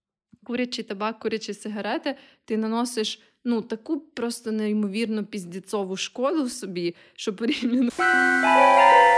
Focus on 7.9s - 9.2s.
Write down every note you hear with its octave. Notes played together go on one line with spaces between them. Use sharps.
F4 F#5 E6 F#6 G6 B6
C4
E5 G#5 A5 B5
C5 C#5 G5
F5 A#5 A6
B4 C5 F5 B6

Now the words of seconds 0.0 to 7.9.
курячий табак, курячі сигарети, ти наносиш ну, таку просто неймовірно піздіцову шкоду собі, що порівняно